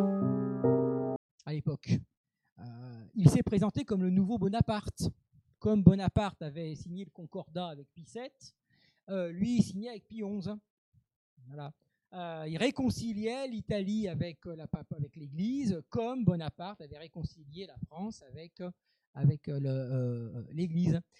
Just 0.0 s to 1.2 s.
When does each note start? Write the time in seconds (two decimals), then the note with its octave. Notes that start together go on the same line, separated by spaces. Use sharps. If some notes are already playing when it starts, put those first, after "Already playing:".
Already playing: G3 G#4
0.21 C3
0.64 C3 A#4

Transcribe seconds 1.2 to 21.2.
à l'époque. Euh, il s'est présenté comme le nouveau Bonaparte. Comme Bonaparte avait signé le Concordat avec Pie VII, euh, lui, il signait avec Pie XI. Voilà. Euh, il réconciliait l'Italie avec, la, avec l'Église, comme Bonaparte avait réconcilié la France avec, avec l'Église.